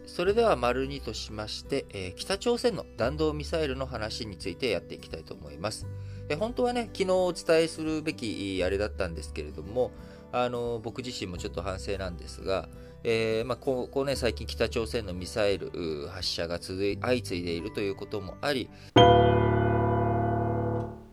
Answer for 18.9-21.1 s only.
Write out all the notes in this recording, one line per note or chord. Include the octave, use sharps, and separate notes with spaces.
D1 B4 F5 G7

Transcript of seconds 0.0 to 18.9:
それでは、丸2としまして、えー、北朝鮮の弾道ミサイルの話についてやっていきたいと思います。えー、本当はね、昨日お伝えするべきあれだったんですけれども、あの、僕自身もちょっと反省なんですが、えー、まあ、ここね、最近北朝鮮のミサイル発射が続い、相次いでいるということもあり、